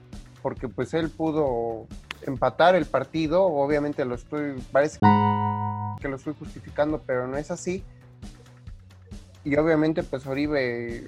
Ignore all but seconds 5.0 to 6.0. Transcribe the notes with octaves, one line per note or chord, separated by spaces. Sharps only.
G#2 F#5 A#5 B5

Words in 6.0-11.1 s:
que lo estoy justificando, pero no es así. Y obviamente pues Oribe,